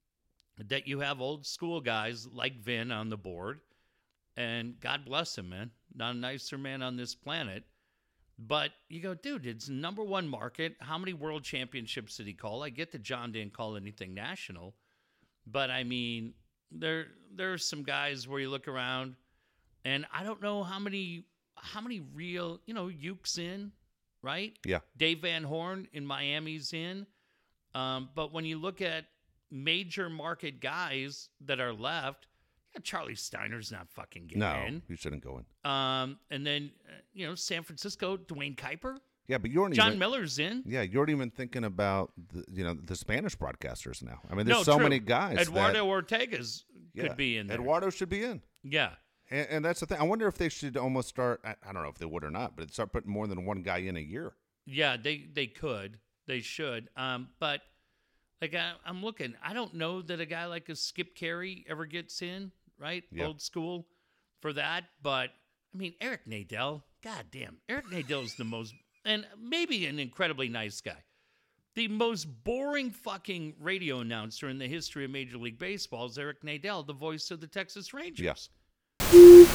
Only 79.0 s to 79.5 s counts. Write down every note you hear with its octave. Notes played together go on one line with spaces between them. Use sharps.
F4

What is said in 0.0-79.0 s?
that you have old school guys like Vin on the board, and God bless him, man, not a nicer man on this planet. But you go, dude, it's number one market. How many world championships did he call? I get that John didn't call anything national, but I mean, there there are some guys where you look around, and I don't know how many how many real you know Uke's in, right? yeah. Dave Van Horne in Miami's in, um, but when you look at major market guys that are left, yeah, Charlie Steiner's not fucking getting No, in. you shouldn't go in. Um, and then uh, you know San Francisco, Duane Kuiper, Yeah, but you aren't John even. Miller's in. Yeah, you aren't even thinking about the, you know the Spanish broadcasters now. I mean, there's no, so true. many guys. Eduardo that, Ortega's yeah, could be in there. Eduardo should be in, yeah. and, and that's the thing. I wonder if they should almost start. I, I don't know if they would or not, but start putting more than one guy in a year. Yeah, they they could, they should. Um, but like I, I'm looking, I don't know that a guy like a Skip Caray ever gets in, right? Yeah. Old school for that. But I mean, Eric Nadel, god damn, Eric Nadel's the most, and maybe an incredibly nice guy. The most boring fucking radio announcer in the history of Major League Baseball is Eric Nadel, the voice of the Texas Rangers Yes.